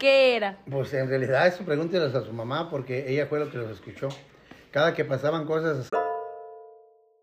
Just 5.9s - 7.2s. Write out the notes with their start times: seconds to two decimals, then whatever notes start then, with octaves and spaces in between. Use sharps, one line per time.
5.92 A4 A#4 C5 D#5 F5 B5